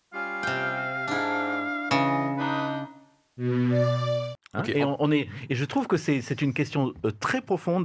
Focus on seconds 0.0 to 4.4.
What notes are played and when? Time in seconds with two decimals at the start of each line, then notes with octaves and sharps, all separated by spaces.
0.14 G3 C#4 F4 F5
0.43 C3 G5
1.07 G#2 D4 E4
1.91 C#3 E3 D#5
2.38 D4 D#4 B4
3.37 B2
3.67 D5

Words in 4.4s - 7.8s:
Hein. Et on, on est et je trouve que c'est c'est une question euh, très profonde